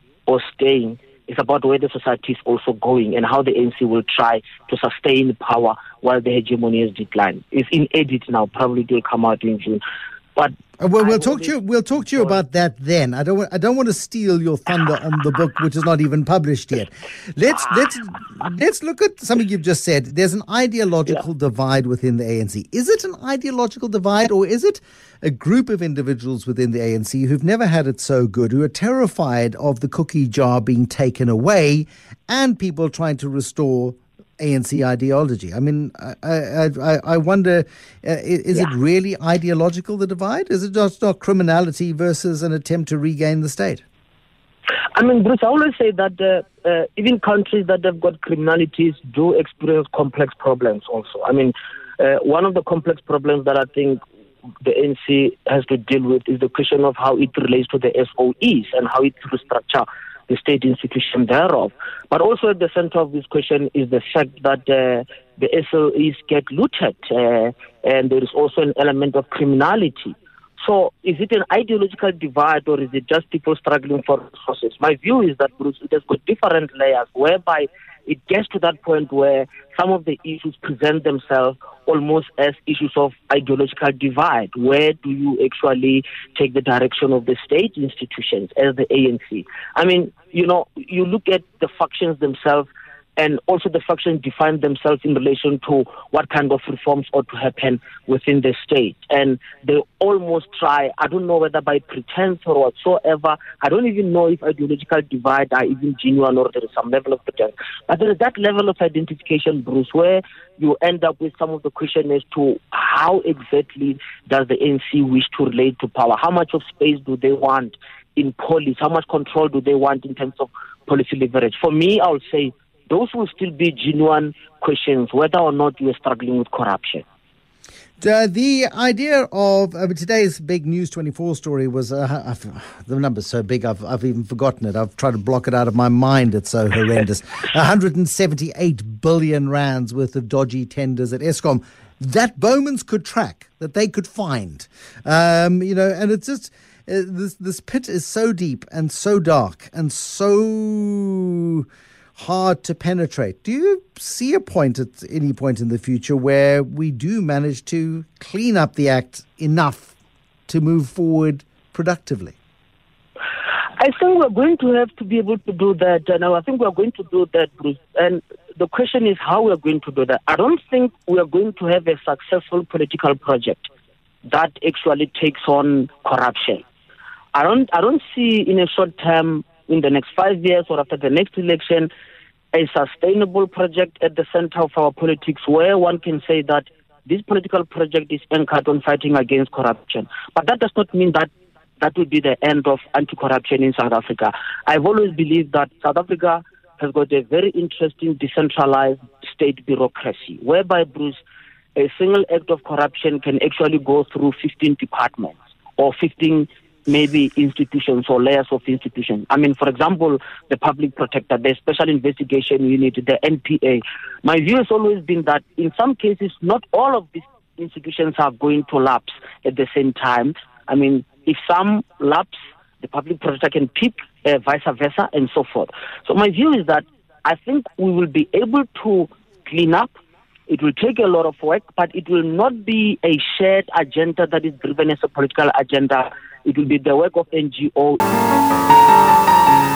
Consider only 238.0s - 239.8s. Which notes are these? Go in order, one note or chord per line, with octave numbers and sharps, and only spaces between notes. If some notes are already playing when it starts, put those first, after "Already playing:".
Already playing: A2 G3 C#4 A5
A#3
C#4
F2
D3 A#5
G3 A5
F2 A5
F2 A#5
C#3 A5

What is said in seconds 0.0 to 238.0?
or staying. It's about where the society is also going and how the ANC will try to sustain power while the hegemony has declined. It's in edit now. Probably will come out in June. But Uh, Well, we'll talk to you. We'll talk to you about that then. I don't. Want, I don't want to steal your thunder on the book, which is not even published yet. Let's let's let's look at something you've just said. There's an ideological divide within the ANC. Is it an ideological divide, or is it a group of individuals within the ANC who've never had it so good, who are terrified of the cookie jar being taken away, and people trying to restore ANC ideology. I mean, I I, I, wonder, uh, is it really ideological the divide? Is it just not criminality versus an attempt to regain the state? I mean, Bruce, I always say that uh, uh, even countries that have got criminalities do experience complex problems also. I mean, uh, one of the complex problems that I think the NC has to deal with is the question of how it relates to the SOEs and how it restructure the state institution thereof. But also at the center of this question is the fact that uh, the SOEs get looted uh, and there is also an element of criminality. So is it an ideological divide or is it just people struggling for resources? My view is that, Bruce, it has got different layers whereby it gets to that point where some of the issues present themselves almost as issues of ideological divide. Where do you actually take the direction of the state institutions as the ANC? I mean, you know, you look at the factions themselves and also the factions define themselves in relation to what kind of reforms ought to happen within the state. And they almost try, I don't know whether by pretense or whatsoever, I don't even know if ideological divide are even genuine or there is some level of pretense. But there is that level of identification, Bruce, where you end up with some of the question as to how exactly does the NC wish to relate to power? How much of space do they want in policy? How much control do they want in terms of policy leverage? For me, I would say those will still be genuine questions, whether or not you are struggling with corruption. Uh, the idea of uh, today's big News 24 story was uh, I've, the number's so big I've, I've even forgotten it. I've tried to block it out of my mind. It's so horrendous. 178 billion rands worth of dodgy tenders at Eskom that Bowmans could track, that they could find. Um, you know, and it's just uh, this this pit is so deep and so dark and so hard to penetrate. Do you see a point at any point in the future where we do manage to clean up the act enough to move forward productively? I think we're going to have to be able to do that, and I think we're going to do that, Bruce. And the question is how we're going to do that. I don't think we are going to have a successful political project that actually takes on corruption. I don't, I don't see in a short term, in the next five years or after the next election, a sustainable project at the center of our politics where one can say that this political project is anchored on fighting against corruption. But that does not mean that that would be the end of anti-corruption in South Africa. I've always believed that South Africa has got a very interesting decentralized state bureaucracy, whereby, Bruce, a single act of corruption can actually go through 15 departments or 15 maybe institutions or layers of institutions. I mean, for example, the public protector, the special investigation unit, the NPA. My view has always been that in some cases, not all of these institutions are going to lapse at the same time. I mean, if some lapse, the public protector can pick, uh, vice versa, and so forth. So my view is that I think we will be able to clean up. It will take a lot of work, but it will not be a shared agenda that is driven as a political agenda. It will be the work of NGO.